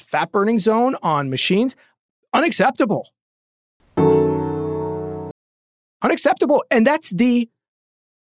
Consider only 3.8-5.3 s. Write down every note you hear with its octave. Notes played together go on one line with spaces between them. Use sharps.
F#2 D#3 F#3 A4